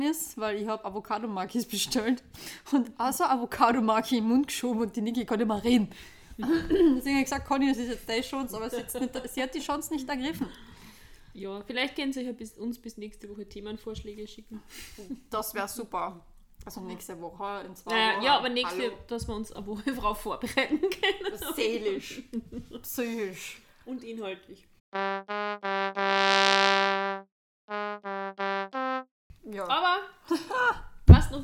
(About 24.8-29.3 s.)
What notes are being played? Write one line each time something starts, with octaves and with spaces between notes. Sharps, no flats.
G3
G#3
G3
G3
G#3
G3
G3
C4